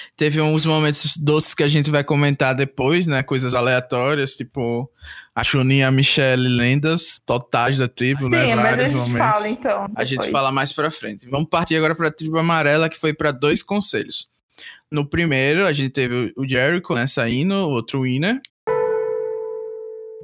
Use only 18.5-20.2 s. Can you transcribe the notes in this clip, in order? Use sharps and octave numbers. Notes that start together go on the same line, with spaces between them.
A4 B4